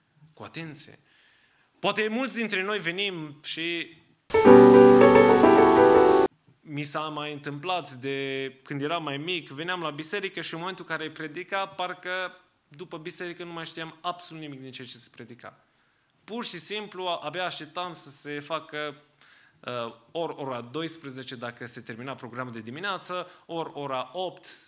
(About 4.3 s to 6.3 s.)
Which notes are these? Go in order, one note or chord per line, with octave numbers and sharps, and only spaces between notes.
A4
B2 G3 C#4 G4 B4
G4 B4
A4 C#5
A4 C#5
F#4 A4
E4 G4
F#4 A4
G4 B4
F#4 A4
G4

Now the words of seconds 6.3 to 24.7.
mi s-a mai întâmplat de când eram mai mic, veneam la biserică și în momentul în care predica, parcă după biserică nu mai știam absolut nimic din ceea ce se predica. Pur și simplu abia așteptam să se facă uh, ori ora 12 dacă se termina programul de dimineață, ori ora 8